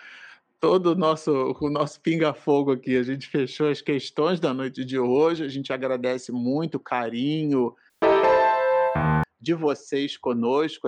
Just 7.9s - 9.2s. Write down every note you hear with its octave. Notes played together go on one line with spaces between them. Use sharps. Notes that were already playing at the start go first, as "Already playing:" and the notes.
E4 G4 A4 D#5 E5 A#5
C5 E5 A5 B5
D#2